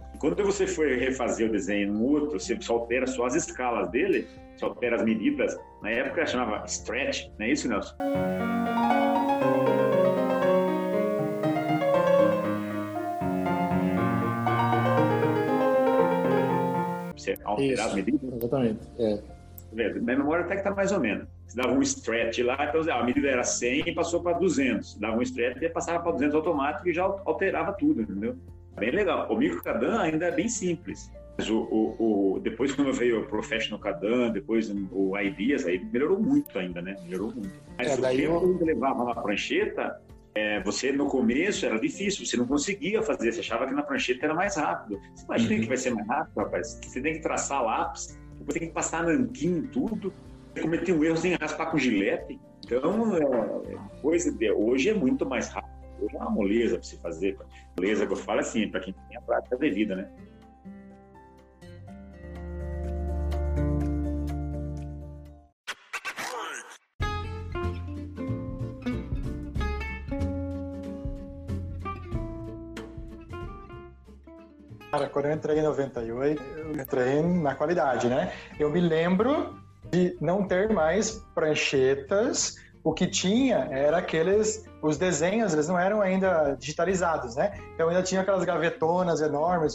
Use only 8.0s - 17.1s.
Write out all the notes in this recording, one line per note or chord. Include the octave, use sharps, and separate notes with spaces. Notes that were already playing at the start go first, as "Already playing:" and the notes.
Already playing: C#4 F#5
F#2
A#3
A#3
A#5
G#5
C#4 F#5
G#5
C#4 A#5
G#5
C3 C5
C5
G#3 A#4
C5
F#3 C#5
D#5
C4 D#5
C5
F#3 C#5
D#4
G#3
D#3
D#3 D#5
F5
D#3 F5
C#5
F3 C5
C#5
G#2 C5
C5
G#2 D#5
D#4
F4
F#2
F3 F5
F#2
A#2
A#2
A#2 F#5
A#5
A#2 F#5
C5
D#3 A#4
G#4
D#3 A#4
G#4
C4 G#4
C5
C4
A#4
C5
F3 A#4
A#4
C3 C5
G#4
A#4
F3
F3